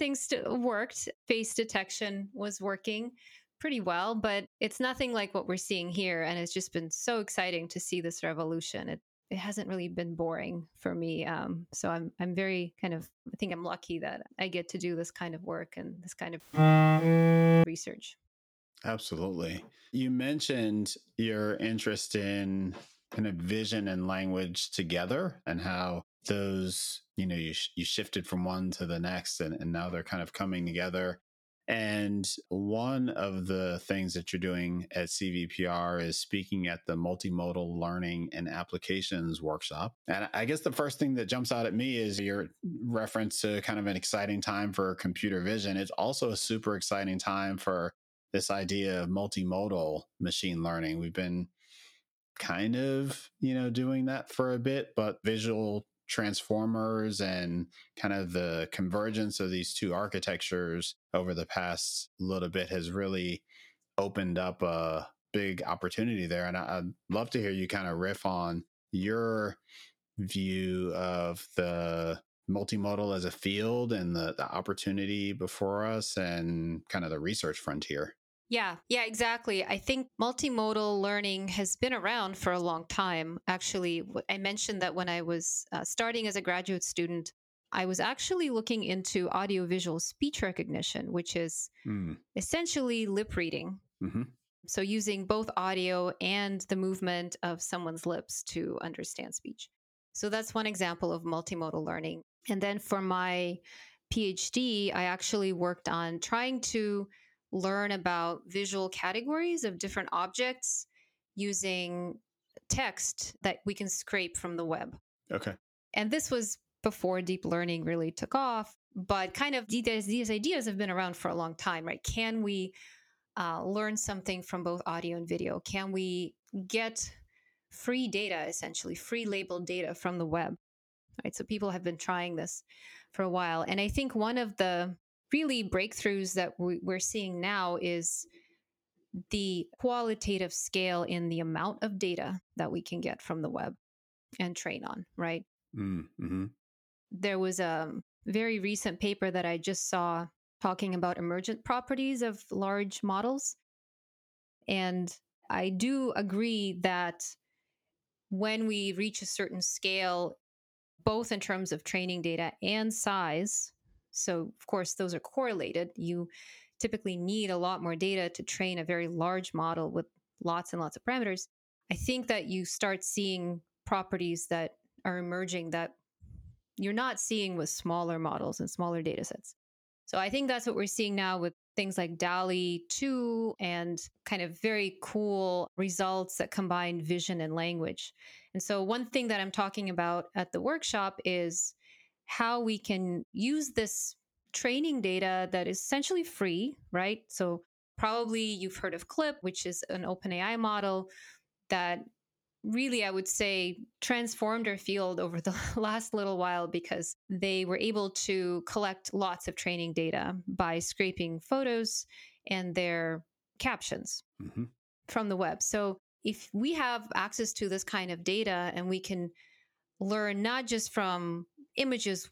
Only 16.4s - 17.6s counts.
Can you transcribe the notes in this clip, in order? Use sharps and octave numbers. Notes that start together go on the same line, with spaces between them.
D#3
E3